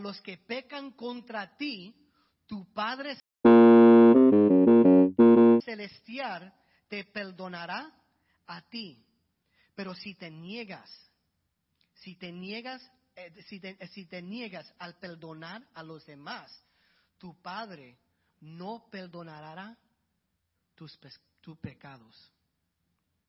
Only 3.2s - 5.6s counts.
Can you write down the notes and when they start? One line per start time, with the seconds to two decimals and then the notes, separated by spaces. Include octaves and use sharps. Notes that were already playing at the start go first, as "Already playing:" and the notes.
3.45 A#2
4.14 C3
4.32 G#2
4.49 F#2
4.67 A#2
4.84 F#2
5.19 A#2
5.36 A#2